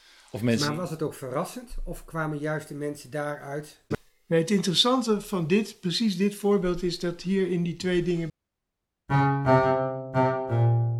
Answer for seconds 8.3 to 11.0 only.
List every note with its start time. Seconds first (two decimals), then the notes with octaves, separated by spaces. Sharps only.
9.10 C#3
9.45 C3
10.14 C3
10.49 A#2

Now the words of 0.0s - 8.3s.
Of mensen... Maar was het ook verrassend? Of kwamen juist de mensen daaruit? Nee, het interessante van dit, precies dit voorbeeld, is dat hier in die twee dingen